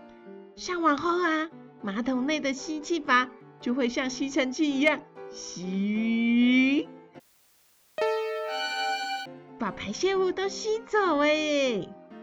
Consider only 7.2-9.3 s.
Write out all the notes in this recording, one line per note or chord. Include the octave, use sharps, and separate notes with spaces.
A4 D#5
G5 F#6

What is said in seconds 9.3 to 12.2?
把排泄物都吸走哎。